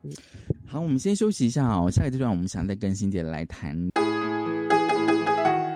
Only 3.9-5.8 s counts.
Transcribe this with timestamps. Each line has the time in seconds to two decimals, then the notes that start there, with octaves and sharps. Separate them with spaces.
3.96 A2 G#4 G#5
4.21 A2
4.46 E3
4.70 E3 G#4 G#5
4.89 G#4 G#5
4.96 A2
5.08 G#4 G#5
5.20 E3
5.26 G#4 G#5
5.37 E5
5.45 D#3 F#4 F#5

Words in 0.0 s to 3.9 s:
好，我们先休息一下哦。下一阶段我们想再跟欣姐来谈